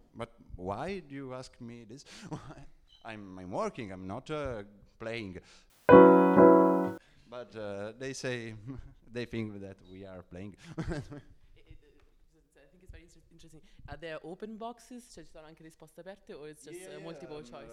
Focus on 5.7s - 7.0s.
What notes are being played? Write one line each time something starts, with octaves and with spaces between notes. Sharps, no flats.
F#3 C#4 E4 B4
F#3 C#4 E4 B4